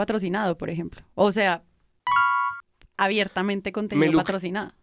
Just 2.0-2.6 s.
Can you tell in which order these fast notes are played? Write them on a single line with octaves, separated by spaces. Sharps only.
B5 C#6 F6